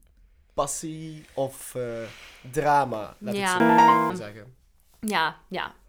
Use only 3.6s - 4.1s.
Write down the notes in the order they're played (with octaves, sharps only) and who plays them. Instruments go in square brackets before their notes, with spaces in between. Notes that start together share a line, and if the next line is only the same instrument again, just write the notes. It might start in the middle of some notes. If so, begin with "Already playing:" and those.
Already playing: [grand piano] E3 A#3
A5
A#5
C6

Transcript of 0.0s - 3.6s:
passie of eh, drama, laat Ja.